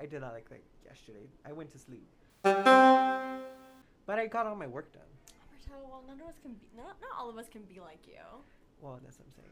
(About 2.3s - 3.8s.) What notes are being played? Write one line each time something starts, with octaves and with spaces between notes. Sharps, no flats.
G3
C4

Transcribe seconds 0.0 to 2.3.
I did that like, like yesterday. I went to sleep.